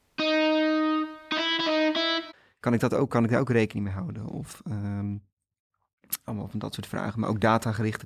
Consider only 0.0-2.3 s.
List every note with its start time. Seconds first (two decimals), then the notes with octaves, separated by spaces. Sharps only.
0.19 D#4
1.32 D#4
1.37 E4
1.59 E4
1.66 D#4
1.96 E4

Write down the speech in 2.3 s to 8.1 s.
kan ik dat ook, kan ik daar ook rekening mee houden? Of um, allemaal van dat soort vragen, maar ook datagerichte